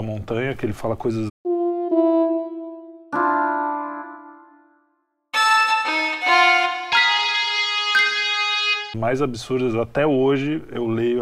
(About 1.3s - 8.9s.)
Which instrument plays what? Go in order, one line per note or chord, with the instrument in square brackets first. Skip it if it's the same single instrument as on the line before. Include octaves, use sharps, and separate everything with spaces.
[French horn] F4
E4
[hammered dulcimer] D4 E4 F4
[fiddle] A5 E6
D#4
F4 F#5
[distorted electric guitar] G#4 G#5 [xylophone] A#5 F6 B6
[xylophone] G6 C7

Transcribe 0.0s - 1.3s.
Montanha, que ele fala coisas